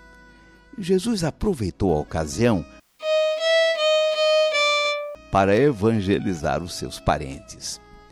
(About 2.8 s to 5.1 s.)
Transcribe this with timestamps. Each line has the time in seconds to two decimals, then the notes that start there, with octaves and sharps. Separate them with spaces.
3.02 D#5
3.40 E5
3.77 D#5
4.15 D#5
4.53 D5